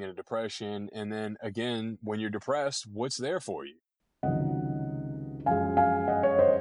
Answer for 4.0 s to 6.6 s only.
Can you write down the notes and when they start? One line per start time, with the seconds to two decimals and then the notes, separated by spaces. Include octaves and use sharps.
4.23 C#2 C3 D#3 F#3 D#5 F#5
5.46 F#2 F3 G#3 F5 G#5
5.77 F5 G#5
6.08 D#5 F#5
6.23 C#5
6.39 C5 D#5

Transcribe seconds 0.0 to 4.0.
into depression. And then again, when you're depressed, what's there for you?